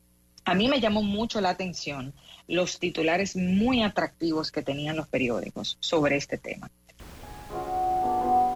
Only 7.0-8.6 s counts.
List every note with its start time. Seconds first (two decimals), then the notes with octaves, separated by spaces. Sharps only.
7.23 G#5
7.50 G#3 C#4 F4 F#4
8.01 A#3 B3 D4 G#4
8.21 B3 F4 G4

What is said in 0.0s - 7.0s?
a mí me llamó mucho la atención los titulares muy atractivos que tenían los periódicos sobre este tema,